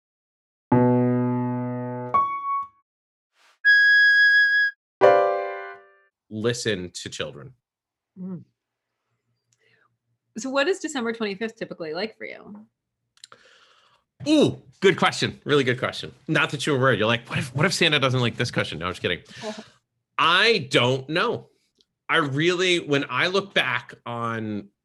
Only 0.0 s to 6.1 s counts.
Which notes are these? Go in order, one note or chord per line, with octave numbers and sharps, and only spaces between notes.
B2
C#6
G#6
G4 B4 C5 D5 F5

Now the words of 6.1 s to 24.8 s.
listen to children. Mm. So, what is December 25th typically like for you? Ooh, good question. Really good question. Not that you were worried. You're like, what if what if Santa doesn't like this question? No, I'm just kidding. I don't know. I really, when I look back on